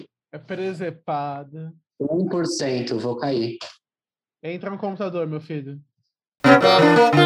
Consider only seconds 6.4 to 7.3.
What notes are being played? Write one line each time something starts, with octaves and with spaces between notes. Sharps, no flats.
C3 B3 C#4
A#2 F#3 A#3
E3 D4
A#3
D3 F4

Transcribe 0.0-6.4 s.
É presepada. 1%, vou cair. Entra no computador, meu filho.